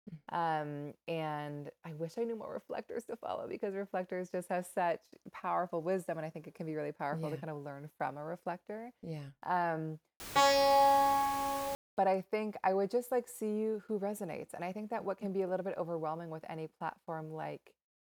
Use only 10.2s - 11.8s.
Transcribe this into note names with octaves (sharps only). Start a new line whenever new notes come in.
C#4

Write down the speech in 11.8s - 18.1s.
but I think I would just like see you who resonates. And I think that what can be a little bit overwhelming with any platform like,